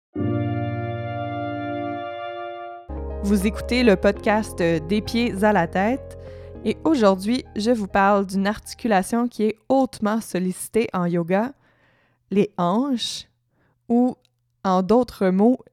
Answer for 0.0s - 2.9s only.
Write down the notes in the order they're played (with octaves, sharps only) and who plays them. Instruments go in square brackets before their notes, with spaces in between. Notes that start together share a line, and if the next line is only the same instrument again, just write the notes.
[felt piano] G2 A#2 [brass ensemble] F4 D5 F5